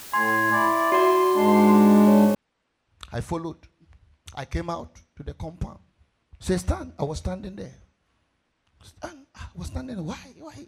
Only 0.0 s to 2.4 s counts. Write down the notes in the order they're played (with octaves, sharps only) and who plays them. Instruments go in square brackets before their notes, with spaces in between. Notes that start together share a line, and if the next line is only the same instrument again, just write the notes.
[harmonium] A2 [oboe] G#5 [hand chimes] C6
[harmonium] E4 [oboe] D5
[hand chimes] F#4 D5 [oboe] C6
[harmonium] G#2 G#3 D4
[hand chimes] C#5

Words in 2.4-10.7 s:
I followed. I came out to the compound. Say, stand. I was standing there. Stand. Ah, ah, I was standing. Why? Why?